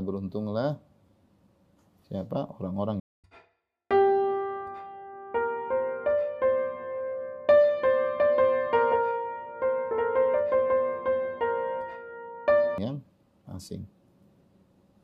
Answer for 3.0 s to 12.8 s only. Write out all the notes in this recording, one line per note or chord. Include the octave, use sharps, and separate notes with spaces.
G4
A#4
C5
D5
C5
D5
C5
D5
C5
A#4
A#4
C5
A4
A#4
C5
D5
C5
C5
C5
A#4
D5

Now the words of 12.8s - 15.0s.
yang asing.